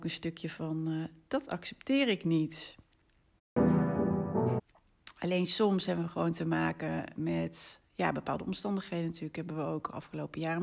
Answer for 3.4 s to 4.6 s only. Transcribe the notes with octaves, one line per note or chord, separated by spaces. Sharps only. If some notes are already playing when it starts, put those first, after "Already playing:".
E2 C#3 G3 B3
E2 C#3 G3 B3
B2 F#3 A3